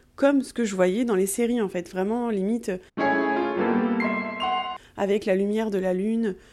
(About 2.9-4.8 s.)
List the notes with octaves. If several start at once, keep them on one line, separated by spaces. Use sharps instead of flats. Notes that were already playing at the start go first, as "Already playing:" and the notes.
A3 C#4 E4 G#4 C#5 G#5
F4
G3 A#3 B3 G4 A4
E5 C6 C7
F#5 C6 F7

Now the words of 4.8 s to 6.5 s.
avec la lumière de la lune